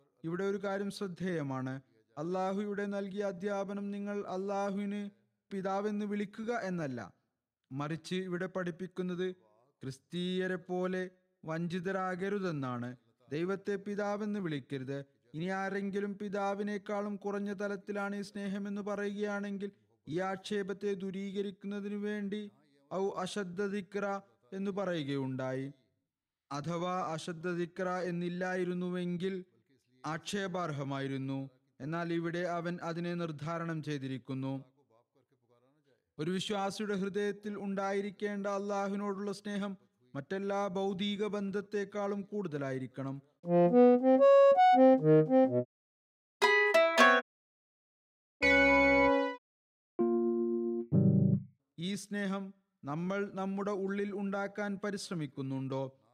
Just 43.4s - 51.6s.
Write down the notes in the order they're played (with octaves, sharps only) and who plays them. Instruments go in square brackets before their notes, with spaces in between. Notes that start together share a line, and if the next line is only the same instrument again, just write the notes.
[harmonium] F3
B3
C4
C#5
F#5
C4
D#3
C4
B2
[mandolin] G#4 B5
E4
B3 C4 C#5
[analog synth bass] C2 [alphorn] C#4 [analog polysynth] B4 [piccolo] C#7
[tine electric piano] A#3 F4
G#2 C3 D#3 F#3 G3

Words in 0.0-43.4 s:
ഇവിടെ ഒരു കാര്യം ശ്രദ്ധേയമാണ്. അള്ളാഹു ഇവിടെ നൽകിയ അധ്യാപനം നിങ്ങൾ അള്ളാഹുവിന് പിതാവെന്ന് വിളിക്കുക എന്നല്ല. മറിച്ച് ഇവിടെ പഠിപ്പിക്കുന്നത് ക്രിസ്തീയരെ പോലെ വഞ്ചിതരാകരുതെന്നാണ്. ദൈവത്തെ പിതാവെന്ന് വിളിക്കരുത്. ഇനി ആരെങ്കിലും പിതാവിനേക്കാളും കുറഞ്ഞ തലത്തിലാണ് ഈ സ്നേഹമെന്ന് പറയുകയാണെങ്കിൽ ഈ ആക്ഷേപത്തെ ദൂരീകരിക്കുന്നതിനു വേണ്ടി ഔ അശദ്ധിക്ര എന്ന് പറയുകയുണ്ടായി. അഥവാ അശദ്ധദിക്ര എന്നില്ലായിരുന്നുവെങ്കിൽ ആക്ഷേപാർഹമായിരുന്നു. എന്നാൽ ഇവിടെ അവൻ അതിനെ നിർദ്ധാരണം ചെയ്തിരിക്കുന്നു. ഒരു വിശ്വാസിയുടെ ഹൃദയത്തിൽ ഉണ്ടായിരിക്കേണ്ട അള്ളാഹുവിനോടുള്ള സ്നേഹം മറ്റെല്ലാ ഭൗതിക ബന്ധത്തെക്കാളും കൂടുതലായിരിക്കണം.